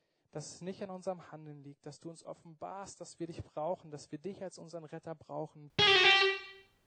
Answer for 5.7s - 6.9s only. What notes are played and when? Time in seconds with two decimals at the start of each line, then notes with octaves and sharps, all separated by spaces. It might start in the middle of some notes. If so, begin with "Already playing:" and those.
5.79 G#4
5.87 G4
5.95 F#4
6.04 G4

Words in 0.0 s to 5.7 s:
dass es nicht an unserem Handeln liegt, dass du uns offenbarst, dass wir dich brauchen, dass wir dich als unseren Retter brauchen.